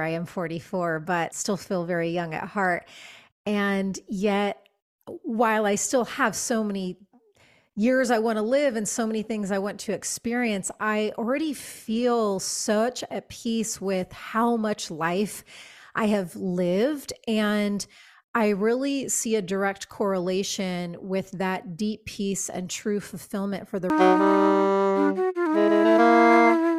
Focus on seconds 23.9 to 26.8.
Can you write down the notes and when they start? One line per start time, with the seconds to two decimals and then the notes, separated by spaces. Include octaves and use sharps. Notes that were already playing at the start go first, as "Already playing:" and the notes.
Already playing: D#4
23.99 F#3
24.19 G3
24.96 D4
25.16 F#4
25.35 F4
25.46 D#4
25.55 G#3 E4
25.70 G#3
25.84 A3
25.98 A#3